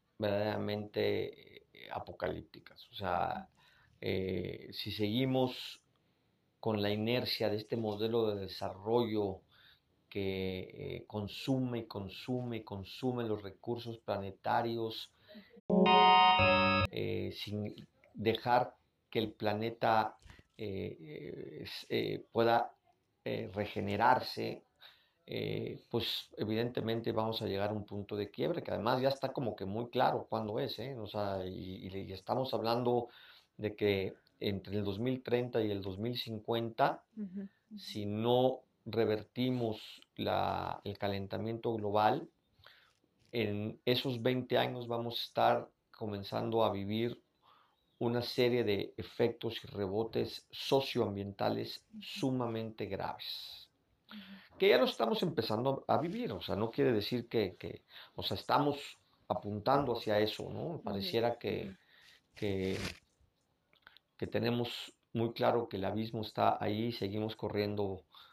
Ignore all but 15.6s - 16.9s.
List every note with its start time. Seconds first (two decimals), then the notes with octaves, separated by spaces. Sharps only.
15.70 F#3 G#3
15.86 F#5 A#5 C6 D#6
16.39 G2 C#5 D#6 E6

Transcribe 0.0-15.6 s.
verdaderamente eh, apocalípticas. O sea, eh, si seguimos con la inercia de este modelo de desarrollo que eh, consume y consume y consume los recursos planetarios